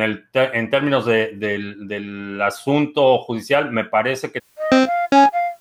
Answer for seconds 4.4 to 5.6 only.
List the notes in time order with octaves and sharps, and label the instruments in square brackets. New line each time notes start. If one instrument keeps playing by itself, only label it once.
[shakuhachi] D#5
[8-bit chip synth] C4
[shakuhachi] F5
[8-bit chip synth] C#4 [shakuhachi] G#5
[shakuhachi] F5